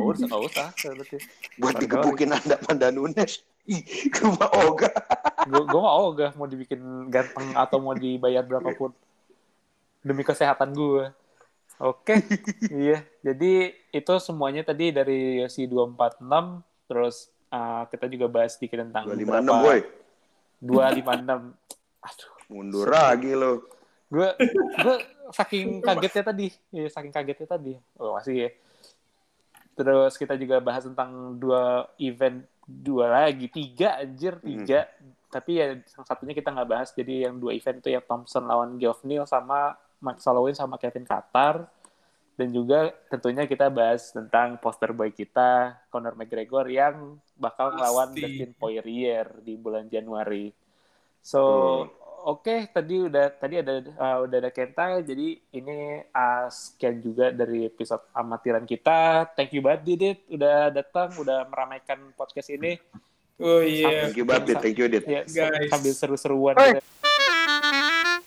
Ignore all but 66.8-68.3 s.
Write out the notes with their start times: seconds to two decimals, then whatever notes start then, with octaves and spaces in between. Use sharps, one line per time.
67.04 D5
67.19 C#5
67.28 F4
67.33 E4
67.47 D4
67.62 D4
67.72 C#4
67.81 D4
67.90 E4
68.04 F4